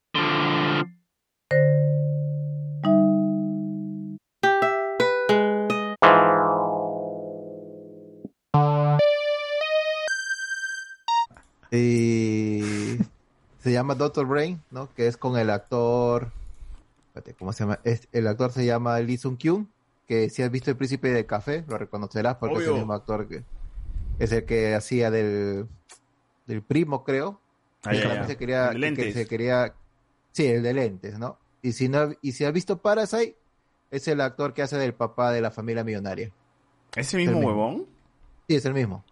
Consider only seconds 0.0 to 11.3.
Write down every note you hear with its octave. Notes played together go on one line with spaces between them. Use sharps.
D3 F3
D3 C5 A#6
G3 D#4 E5
G4
E5
B4
G#3
D#5
G#2 E3 F3
D3
D5
D#5
G6
A#5